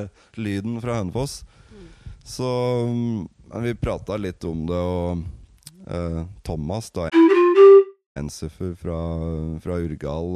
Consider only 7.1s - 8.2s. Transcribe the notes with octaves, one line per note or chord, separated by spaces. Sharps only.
E4
G4
F4
G4